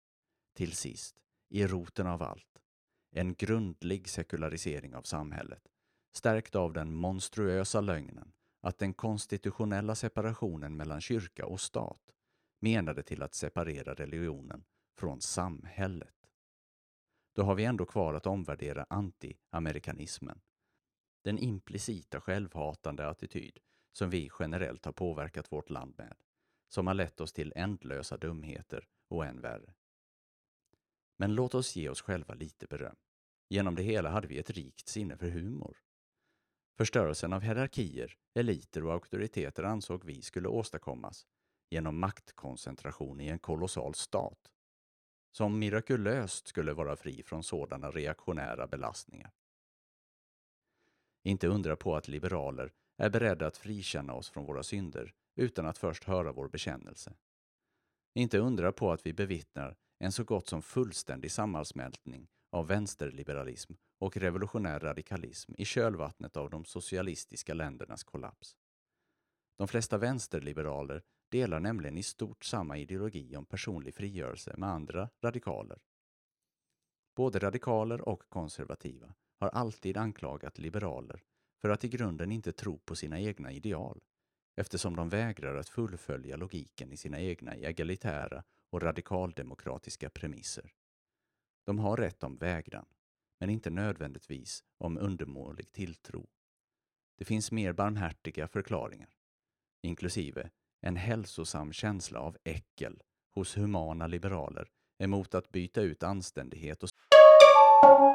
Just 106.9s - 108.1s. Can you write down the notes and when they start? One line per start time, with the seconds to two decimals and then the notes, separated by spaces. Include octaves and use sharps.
107.12 C#5 D#5
107.40 C#5 D6
107.55 A5
107.83 C#4
107.98 G#5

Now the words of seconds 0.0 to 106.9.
Till sist, i roten av allt, en grundlig sekularisering av samhället, stärkt av den monstruösa lögnen att den konstitutionella separationen mellan kyrka och stat menade till att separera religionen från samhället. Då har vi ändå kvar att omvärdera anti-amerikanismen. Den implicita självhatande attityd som vi generellt har påverkat vårt land med, som har lett oss till ändlösa dumheter och än värre. Men låt oss ge oss själva lite beröm. Genom det hela hade vi ett rikt sinne för humor. Förstörelsen av hierarkier, eliter och auktoriteter ansåg vi skulle åstadkommas genom maktkoncentration i en kolossal stat, som mirakulöst skulle vara fri från sådana reaktionära belastningar. Inte undra på att liberaler är beredda att frikänna oss från våra synder utan att först höra vår bekännelse. Inte undra på att vi bevittnar en så gott som fullständig sammansmältning av vänsterliberalism och revolutionär radikalism i kölvattnet av de socialistiska ländernas kollaps. De flesta vänsterliberaler delar nämligen i stort samma ideologi om personlig frigörelse med andra radikaler. Både radikaler och konservativa har alltid anklagat liberaler för att i grunden inte tro på sina egna ideal eftersom de vägrar att fullfölja logiken i sina egna egalitära och radikaldemokratiska premisser. De har rätt om vägran, men inte nödvändigtvis om undermålig tilltro. Det finns mer barmhärtiga förklaringar, inklusive en hälsosam känsla av äckel hos humana liberaler emot att byta ut anständighet och